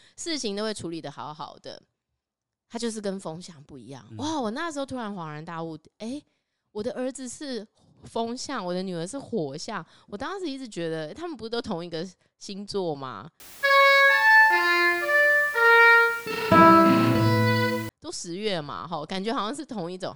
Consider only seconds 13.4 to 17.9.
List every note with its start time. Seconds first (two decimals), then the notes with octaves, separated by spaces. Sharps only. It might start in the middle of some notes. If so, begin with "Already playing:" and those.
13.64 C#5
14.09 A5
14.50 F4
15.02 D5
15.54 A#4
16.27 A4 A#4
16.51 G3 E4
16.85 A#2 C4
17.15 A2 B4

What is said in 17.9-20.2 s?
都十月嘛，哈，感觉好像是同一种。